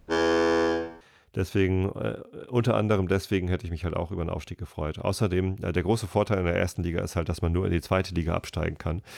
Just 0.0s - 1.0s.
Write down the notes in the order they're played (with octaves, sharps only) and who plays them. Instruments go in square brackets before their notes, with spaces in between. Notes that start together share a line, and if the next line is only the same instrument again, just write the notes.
[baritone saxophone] E2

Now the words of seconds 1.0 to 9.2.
Deswegen, äh, unter anderem deswegen hätte ich mich halt auch über einen Aufstieg gefreut. Außerdem, äh, der große Vorteil in der ersten Liga ist halt, dass man nur in die zweite Liga absteigen kann